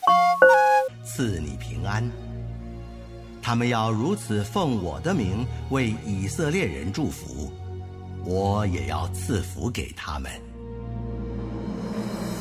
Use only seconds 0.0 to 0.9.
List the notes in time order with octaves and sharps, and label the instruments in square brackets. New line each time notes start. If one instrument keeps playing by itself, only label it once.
[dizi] F#5
[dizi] F5 [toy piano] C#6
[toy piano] C5
[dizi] A#5
G#5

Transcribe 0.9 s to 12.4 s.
赐你平安。他们要如此奉我的名为以色列人祝福，我也要赐福给他们。